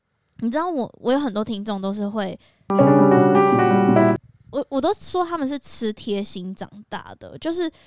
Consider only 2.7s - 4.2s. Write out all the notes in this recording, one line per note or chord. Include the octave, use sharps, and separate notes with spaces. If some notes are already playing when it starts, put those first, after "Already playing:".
Already playing: G3 G4
C#3 C#4
D4
G3
F#4
C#3
G3 G4
A#2
F#4
G3
A#2
E4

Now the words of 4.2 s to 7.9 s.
我我都说他们是吃贴心长大的，就是